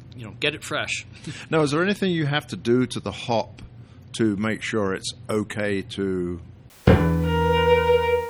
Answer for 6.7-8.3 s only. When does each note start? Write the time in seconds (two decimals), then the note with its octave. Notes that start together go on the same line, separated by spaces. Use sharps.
6.87 E2 E3 D4 B4
7.26 A#4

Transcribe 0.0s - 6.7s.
you know, get it fresh. Now, is there anything you have to do to the hop to make sure it's okay to